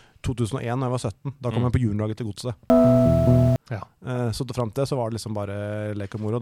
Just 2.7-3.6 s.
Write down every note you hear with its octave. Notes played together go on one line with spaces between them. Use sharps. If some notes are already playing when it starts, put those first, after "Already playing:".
Already playing: B3 E5
B2
E2
B2